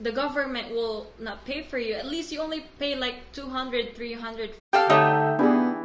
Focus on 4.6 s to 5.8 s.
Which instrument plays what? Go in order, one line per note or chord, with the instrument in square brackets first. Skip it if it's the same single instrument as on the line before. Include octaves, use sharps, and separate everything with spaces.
[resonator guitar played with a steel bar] G4 A4 F5 [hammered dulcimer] G5
[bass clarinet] D3 [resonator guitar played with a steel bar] A3 D#4 E5 [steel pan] G4 C#5
[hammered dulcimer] E3 [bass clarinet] B3 [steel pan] D4 G4 G#4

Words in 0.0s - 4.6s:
the government will not pay for you, at least you only pay like 200, 300